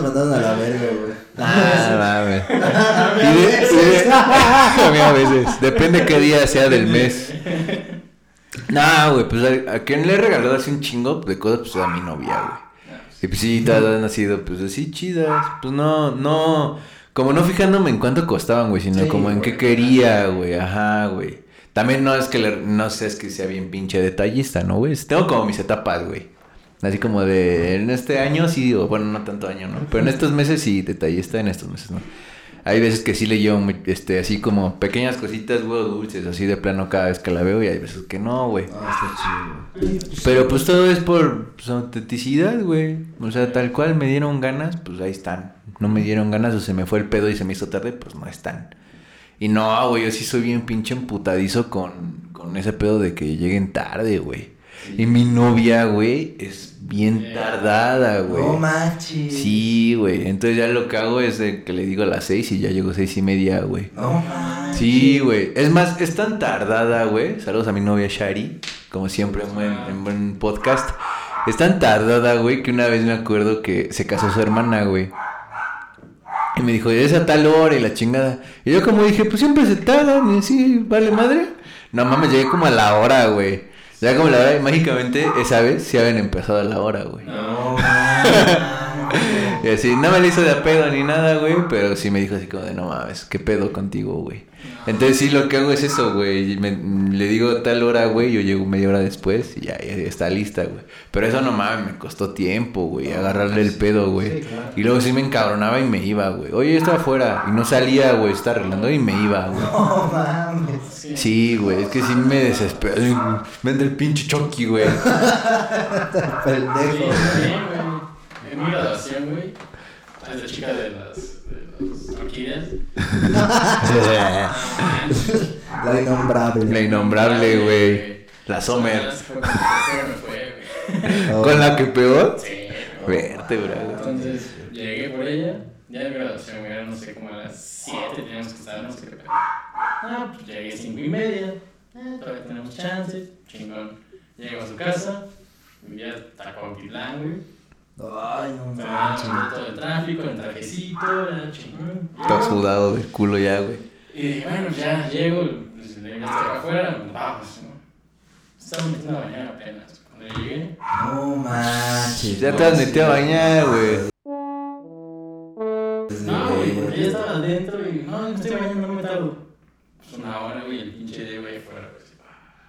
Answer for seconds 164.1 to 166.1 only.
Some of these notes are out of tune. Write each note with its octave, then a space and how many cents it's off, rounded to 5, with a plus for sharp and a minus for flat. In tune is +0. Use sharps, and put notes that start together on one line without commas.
C#4 +35
E3 -10
A3 -10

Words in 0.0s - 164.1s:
mandaron a la verga, güey. Ah, mames. A mí a veces. Depende qué día sea del mes. No, güey, pues a, a quien le he regalado así un chingo de cosas, pues a mi novia, güey. Y pues sí, todas han sido, pues así chidas. Pues no, no. Como no fijándome en cuánto costaban, güey, sino Sí, como en güey. qué quería, güey. Ajá, güey. También no es que le, no sé, es que sea bien pinche detallista, ¿no, güey? Tengo como mis etapas, güey. Así como de, en este año sí, o bueno, no tanto año, ¿no? Pero en estos meses sí, detallista, en estos meses, ¿no? Hay veces que sí le llevo, muy- este, así como pequeñas cositas, güey, dulces, así de plano cada vez que la veo y hay veces que no, güey. Ah, está chido. Pero pues todo es por pues, autenticidad, güey. O sea, tal cual me dieron ganas, pues ahí están. No me dieron ganas o se me fue el pedo y se me hizo tarde, pues no están. Y no, güey, yo sí soy bien pinche emputadizo con, con ese pedo de que lleguen tarde, güey. Y mi novia, güey, es bien tardada, güey. No manches. Sí, güey. Entonces ya lo que hago es de que le digo a las seis y ya llego seis y media, güey. No manches. Sí, güey. Es más, es tan tardada, güey. Saludos a mi novia Shari, como siempre en buen, en buen podcast. Es tan tardada, güey, que una vez me acuerdo que se casó su hermana, güey. Y me dijo, es a tal hora y la chingada. Y yo como dije, pues siempre se tardan y así, vale madre. No mames, llegué como a la hora, güey. Ya como la hora, y mágicamente, esa vez sí habían empezado a la hora, güey. No. Y así, no me le hizo de a pedo ni nada, güey, pero sí me dijo así como de, no mames, ¿qué pedo contigo, güey? Entonces sí, lo que hago es eso, güey, y me- le digo tal hora, güey, yo llego media hora después y ya, ya está lista, güey. Pero eso no mames, me costó tiempo, güey, agarrarle el pedo, güey. Sí, claro. Y luego sí me encabronaba y me iba, güey. Oye, estaba afuera y no salía, güey, estaba arreglando y me iba, güey. No mames. Sí, güey, es que sí me desespero. Ay, Vende el pinche Chucky, güey. Sí, Pendejo. En mi graduación, güey, esa chica de las, de las orquídeas. La innombrable. La innombrable, güey. La Sommer. ¿Con la que peor? Sí. Vértebra, güey. Entonces llegué por ella, ya en mi graduación, güey, era no sé, como a las 7 teníamos que estar, no sé qué pedo. Ah, pues llegué 5 y media, eh, todavía tenemos chance, chingón. Llego a su casa, vivía Tacuautitlán, güey. Ay, no manches. todo el tráfico, en trajecito, era chingón. Todo sudado del culo ya, güey. Y bueno, ya llego, pues, ya estoy acá afuera, vamos, ¿no? Estaba metiendo a bañar apenas. Cuando llegué, No manches. Ya te has metido a bañar, güey.